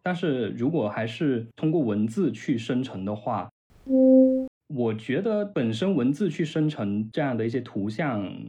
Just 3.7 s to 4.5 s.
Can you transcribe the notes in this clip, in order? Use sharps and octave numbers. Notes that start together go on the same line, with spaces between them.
C4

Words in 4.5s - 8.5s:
我觉得本身文字去生成这样的一些图像，